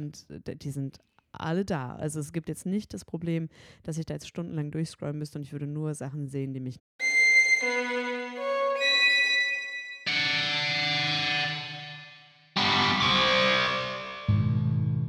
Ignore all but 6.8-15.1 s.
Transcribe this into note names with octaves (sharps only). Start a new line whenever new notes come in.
C7
B3
C#5
B6 D#7
D5 F#5
G3 B3
C5 D5
G#2 B2 D#3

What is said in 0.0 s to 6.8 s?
Und äh, die sind alle da. Also es gibt jetzt nicht das Problem, dass ich da jetzt stundenlang durchscrollen müsste und ich würde nur Sachen sehen, die mich